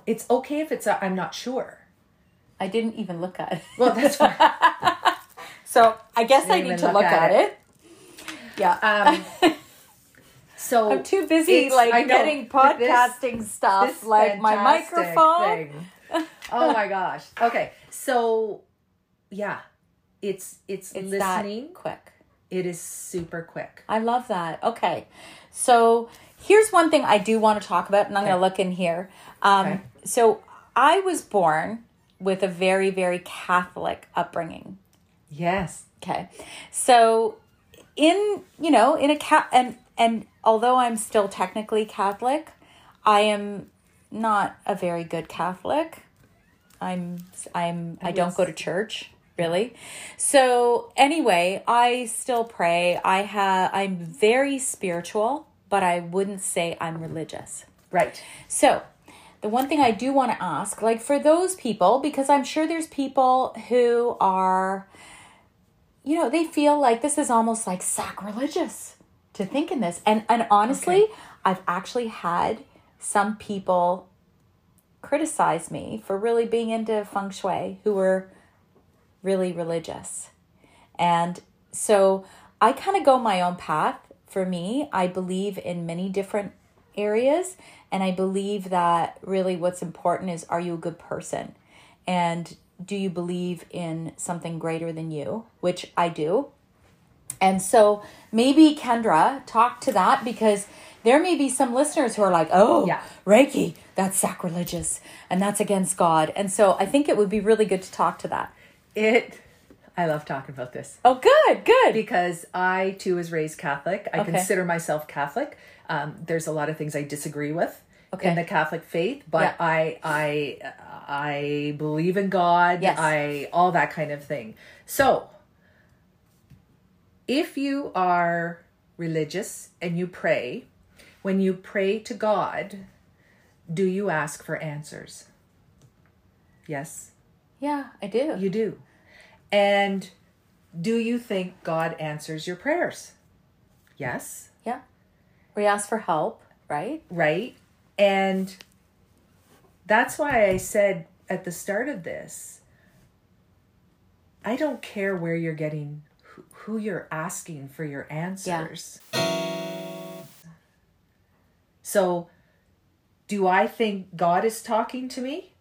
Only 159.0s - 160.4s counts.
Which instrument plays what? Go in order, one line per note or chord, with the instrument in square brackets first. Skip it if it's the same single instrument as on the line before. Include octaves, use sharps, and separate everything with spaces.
[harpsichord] E3 F#3 C#4 A#4 B4 D#5